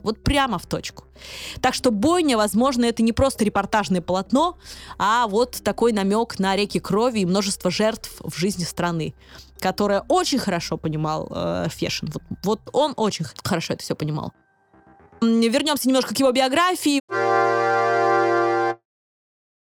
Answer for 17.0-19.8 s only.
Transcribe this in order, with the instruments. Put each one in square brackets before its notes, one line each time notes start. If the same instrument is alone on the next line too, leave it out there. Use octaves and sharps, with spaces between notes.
[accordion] A#2 F4 G4